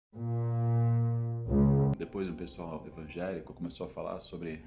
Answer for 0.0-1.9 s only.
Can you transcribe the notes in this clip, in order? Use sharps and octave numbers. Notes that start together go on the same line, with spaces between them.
A#2
C#2